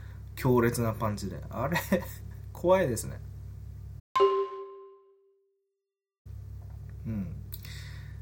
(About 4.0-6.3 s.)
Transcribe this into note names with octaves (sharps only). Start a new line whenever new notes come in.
G4 C6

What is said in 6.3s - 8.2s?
うん。